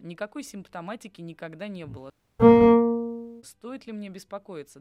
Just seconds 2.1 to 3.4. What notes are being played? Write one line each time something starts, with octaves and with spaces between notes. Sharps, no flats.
A#3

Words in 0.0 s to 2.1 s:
Никакой симптоматики никогда не было.